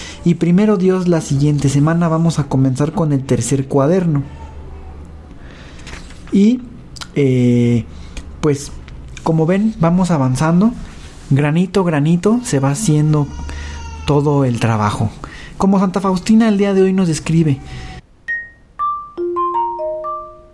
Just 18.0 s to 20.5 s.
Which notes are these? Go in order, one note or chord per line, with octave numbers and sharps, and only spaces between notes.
A#6
D6
F4
C6
A#5
D#5
D6